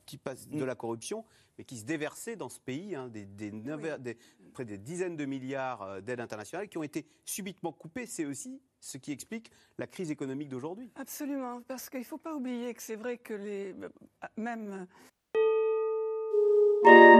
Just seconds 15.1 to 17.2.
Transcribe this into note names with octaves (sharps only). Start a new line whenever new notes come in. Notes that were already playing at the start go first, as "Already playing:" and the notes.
A4
G#4
A#3 F4 G4 D5 D#5 A#5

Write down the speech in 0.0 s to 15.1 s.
qui passent de hmm. la corruption, mais qui se déversaient dans ce pays, hein, des, près des dizaines de milliards euh, d'aides internationales qui ont été subitement coupées. C'est aussi ce qui explique la crise économique d'aujourd'hui. Absolument, parce qu'il ne faut pas oublier que c'est vrai que les, même,